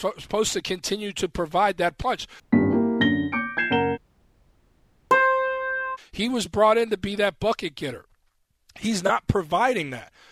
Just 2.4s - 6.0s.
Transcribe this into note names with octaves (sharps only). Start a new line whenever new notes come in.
D#1 G#1 G2 B6
A#3 E4 G4
F#2 D3 A#6 G7
D6 G6 C#7 D7
G6 G#6 C7 E7
F#1 A#4 F#5 A#5 E7 G7
C5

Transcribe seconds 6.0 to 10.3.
He was brought in to be that bucket getter. He's not providing that.